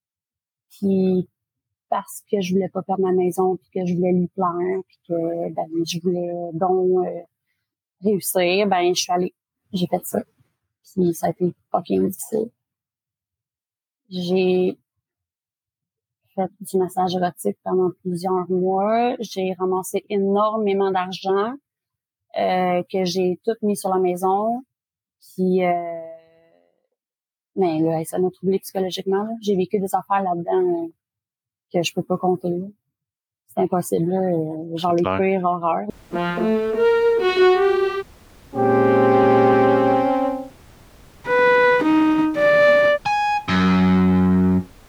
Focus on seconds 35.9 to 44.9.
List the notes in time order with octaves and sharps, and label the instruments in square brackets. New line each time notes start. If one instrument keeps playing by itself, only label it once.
[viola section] F3
A3
A#4
F#4
G4
[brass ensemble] A#2 G#3 G4 [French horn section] C4 C#4
[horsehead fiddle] B4
D#4
D5
[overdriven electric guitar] G#5
F#2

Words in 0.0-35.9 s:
Puis parce que je voulais pas perdre ma maison, puis que je voulais lui plaire, puis que ben, je voulais donc euh, réussir, ben je suis allée. J'ai fait ça. Puis ça a été fucking difficile. J'ai fait du massage érotique pendant plusieurs mois. J'ai ramassé énormément d'argent euh, que j'ai tout mis sur la maison. Puis euh, Mais là, ça m'a troublé psychologiquement. J'ai vécu des affaires là-dedans euh, que je peux pas compter. C'est impossible. Là. Euh, genre les pires horreurs.